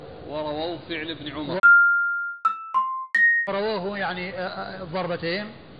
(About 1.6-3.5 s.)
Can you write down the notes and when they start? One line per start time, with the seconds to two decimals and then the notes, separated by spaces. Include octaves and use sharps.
1.63 F6
2.45 E6
2.74 C6
3.15 A#6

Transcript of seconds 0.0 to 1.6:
ورووه فعل ابن عمر.